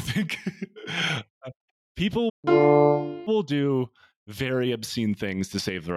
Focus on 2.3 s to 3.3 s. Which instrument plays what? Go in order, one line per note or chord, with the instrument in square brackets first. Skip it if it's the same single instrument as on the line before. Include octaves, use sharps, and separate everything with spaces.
[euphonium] D3 [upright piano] F4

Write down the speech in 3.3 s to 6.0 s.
will do very obscene things to save their